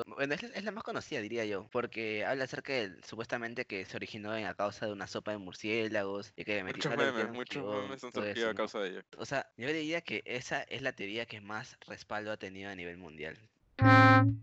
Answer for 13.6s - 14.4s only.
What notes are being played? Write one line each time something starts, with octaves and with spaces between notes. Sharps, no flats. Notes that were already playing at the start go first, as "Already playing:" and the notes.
A2 C4 C#4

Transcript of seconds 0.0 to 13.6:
Bueno, es, es la más conocida, diría yo, porque habla acerca de supuestamente que se originó en a causa de una sopa de murciélagos y que Muchos memes, muchos memes han surgido a ¿no? causa de ello. O sea, yo diría que esa es la teoría que más respaldo ha tenido a nivel mundial.